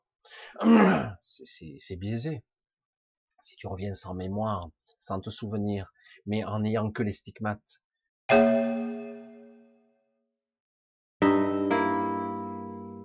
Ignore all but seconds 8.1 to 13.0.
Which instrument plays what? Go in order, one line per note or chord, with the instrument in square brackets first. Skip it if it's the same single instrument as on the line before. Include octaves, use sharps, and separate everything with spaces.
[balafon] A#3 G#4 C#5 E5 G5
[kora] G2 D#4 E5
A#3 E4